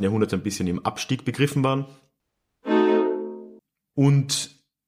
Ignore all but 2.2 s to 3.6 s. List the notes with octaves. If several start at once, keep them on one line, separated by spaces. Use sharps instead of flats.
A3 C4 D#4 F#4 A4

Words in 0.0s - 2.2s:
Jahrhunderts ein bisschen im Abstieg begriffen waren